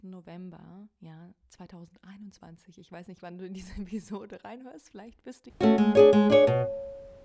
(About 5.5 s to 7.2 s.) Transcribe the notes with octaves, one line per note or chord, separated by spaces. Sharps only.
A3 C#4 F#4
G#3
D4 G#4 C#5
G#3
D4 G#4 C#5
B2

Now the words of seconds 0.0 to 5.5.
November, ja, 2021, ich weiß nicht, wann du in diese Episode reinhörst, vielleicht bist du